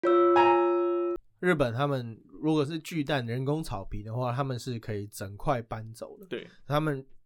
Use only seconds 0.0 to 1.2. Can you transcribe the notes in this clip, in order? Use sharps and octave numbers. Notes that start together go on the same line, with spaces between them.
F4 C#5 E6
G#5 A#5